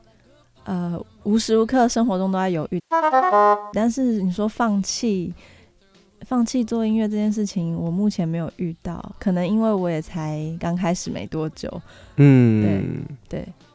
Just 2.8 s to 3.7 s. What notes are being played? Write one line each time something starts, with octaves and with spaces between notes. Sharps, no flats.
E4
D#4
C4
F#4
G#3